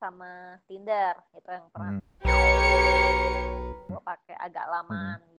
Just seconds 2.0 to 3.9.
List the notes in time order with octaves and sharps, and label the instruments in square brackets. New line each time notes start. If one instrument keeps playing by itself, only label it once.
[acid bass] B1 [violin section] G4 C#5 C#7 [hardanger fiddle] A#4 B4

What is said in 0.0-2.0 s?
sama Tinder itu yang pernah hmm.